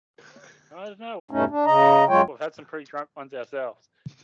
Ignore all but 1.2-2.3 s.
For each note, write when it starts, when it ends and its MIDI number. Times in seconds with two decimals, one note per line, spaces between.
1.31 1.44 40
1.31 1.44 43
1.31 1.44 47
1.31 1.44 57
1.31 1.44 61
1.31 1.44 63
1.50 1.65 62
1.66 2.04 49
1.66 2.04 75
1.66 2.04 82
2.09 2.21 42
2.09 2.21 54
2.09 2.21 56
2.09 2.21 65
2.09 2.21 73
2.09 2.21 79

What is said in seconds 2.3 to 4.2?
We've had some pretty drunk ones ourselves.